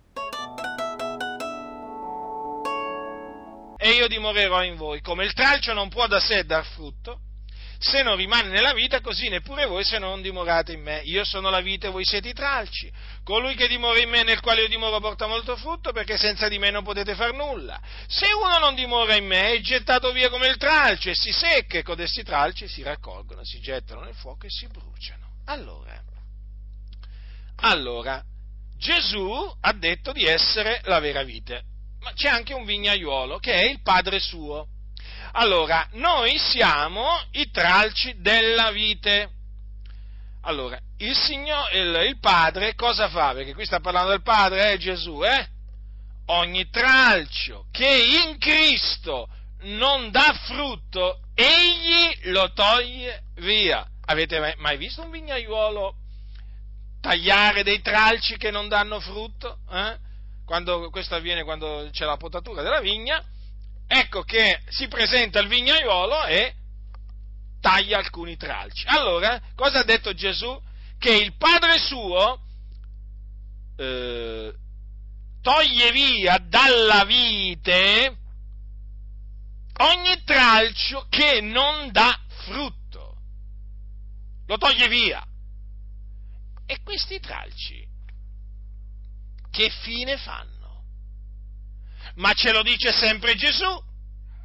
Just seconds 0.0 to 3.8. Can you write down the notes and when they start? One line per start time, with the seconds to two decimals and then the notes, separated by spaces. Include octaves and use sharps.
0.16 A3 C#5
0.33 D5
0.38 B2
0.58 E4 E5
0.64 F#5
0.78 G#4 E5
0.99 B2 E5
1.19 B2 F#5
1.40 D3 E5
1.62 D3
1.82 A3
2.02 F#3
2.23 A3
2.44 D3
2.65 A2 C#5
2.86 F#3
3.05 A2
3.26 C#4
3.46 A2